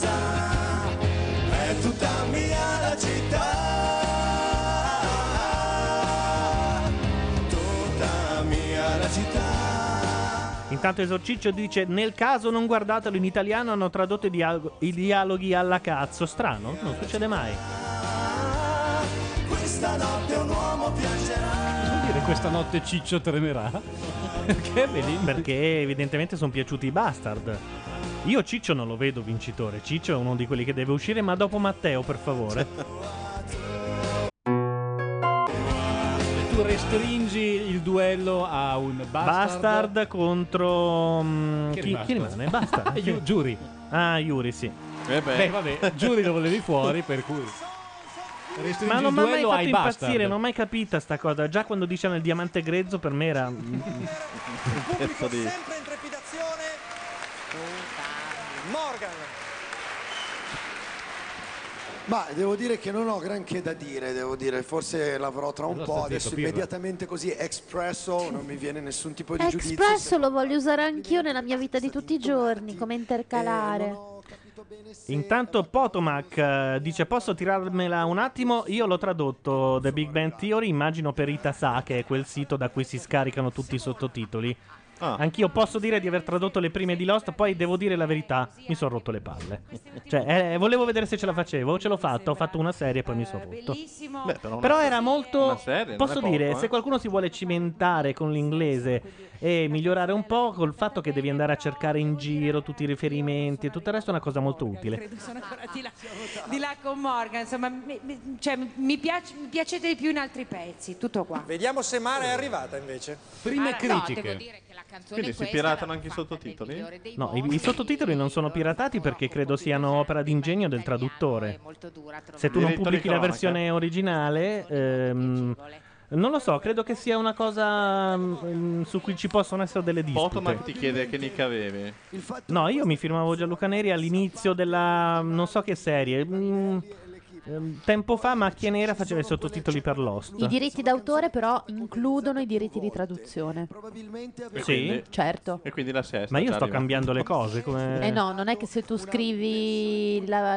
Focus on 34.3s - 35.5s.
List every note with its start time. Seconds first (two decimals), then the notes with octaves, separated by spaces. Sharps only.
34.46 B2
34.99 C#5
35.22 F5 C6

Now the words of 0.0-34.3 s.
Intanto Esorciccio dice: Nel caso non guardatelo in italiano, hanno tradotto i, dialogo- i dialoghi alla cazzo. Strano, non succede mai. Questa notte un uomo piangerà. Vuol dire questa notte Ciccio tremerà? Perché vedi? Perché evidentemente sono piaciuti i bastard. Io Ciccio non lo vedo vincitore. Ciccio è uno di quelli che deve uscire, ma dopo Matteo, per favore.